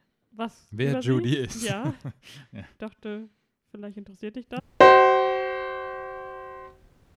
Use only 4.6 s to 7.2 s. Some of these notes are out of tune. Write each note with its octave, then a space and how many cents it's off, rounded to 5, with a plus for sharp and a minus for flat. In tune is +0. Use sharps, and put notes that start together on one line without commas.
F#4 +40 C5 +0 D#5 +0